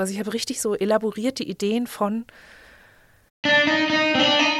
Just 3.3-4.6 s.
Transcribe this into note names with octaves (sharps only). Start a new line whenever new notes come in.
D4
D#4
D#4
C4
D4
D#4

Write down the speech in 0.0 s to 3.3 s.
Also ich habe richtig so elaborierte Ideen von,